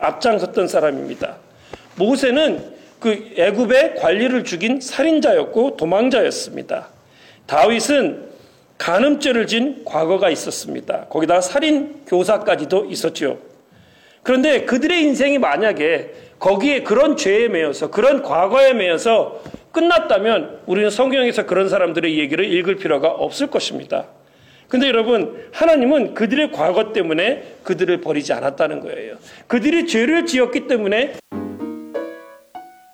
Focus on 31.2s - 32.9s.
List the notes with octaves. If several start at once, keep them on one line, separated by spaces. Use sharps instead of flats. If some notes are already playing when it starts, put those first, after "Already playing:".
G2 G#3 B3
A#3 D#4 A#4
E4 B4 C#5 D5
F#5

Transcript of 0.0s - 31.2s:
앞장섰던 사람입니다. 모세는 그 애굽의 관리를 죽인 살인자였고 도망자였습니다. 다윗은 간음죄를 진 과거가 있었습니다. 거기다 살인 교사까지도 있었죠. 그런데 그들의 인생이 만약에 거기에 그런 죄에 매여서 그런 과거에 매여서 끝났다면 우리는 성경에서 그런 사람들의 얘기를 읽을 필요가 없을 것입니다. 근데 여러분, 하나님은 그들의 과거 때문에 그들을 버리지 않았다는 거예요. 그들이 죄를 지었기 때문에